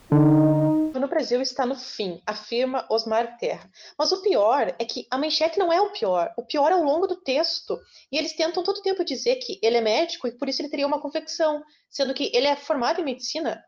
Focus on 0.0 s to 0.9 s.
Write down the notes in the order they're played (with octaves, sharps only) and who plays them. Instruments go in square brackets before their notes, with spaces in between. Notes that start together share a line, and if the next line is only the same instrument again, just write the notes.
[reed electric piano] D3 [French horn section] D#4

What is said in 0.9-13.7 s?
no Brasil está no fim, afirma Osmar Terra. Mas o pior é que a manchete não é o pior. O pior é ao longo do texto. E eles tentam todo tempo dizer que ele é médico e por isso ele teria uma confecção, sendo que ele é formado em medicina